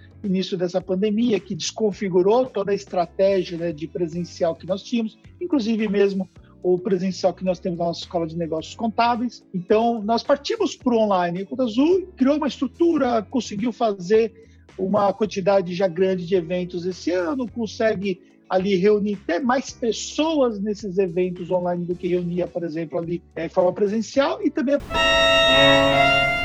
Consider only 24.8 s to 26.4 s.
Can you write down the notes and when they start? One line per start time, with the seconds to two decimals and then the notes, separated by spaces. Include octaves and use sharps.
24.91 C#4 E5 A#5
25.48 C#3 C#4
25.96 F5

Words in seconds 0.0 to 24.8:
início dessa pandemia que desconfigurou toda a estratégia né, de presencial que nós tínhamos, inclusive mesmo o presencial que nós temos na nossa escola de negócios contábeis. Então, nós partimos para o online. A Conta Azul criou uma estrutura, conseguiu fazer uma quantidade já grande de eventos esse ano, consegue ali reunir até mais pessoas nesses eventos online do que reunia, por exemplo, ali é, de forma presencial, e também a